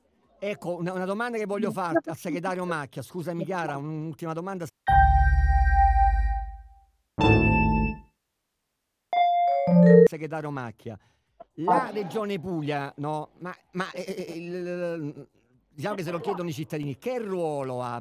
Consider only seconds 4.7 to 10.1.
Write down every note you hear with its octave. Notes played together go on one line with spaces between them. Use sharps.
G#1 C#2 G5 G6 A#6
G#1 D2 A2 A5 E7
F5
C#5
F3 D5
A4 A#4